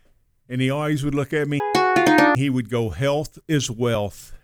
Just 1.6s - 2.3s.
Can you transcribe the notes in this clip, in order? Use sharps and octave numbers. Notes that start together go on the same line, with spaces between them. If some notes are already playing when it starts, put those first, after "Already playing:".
Already playing: G#4 B4
F#4
F4
D#4
D4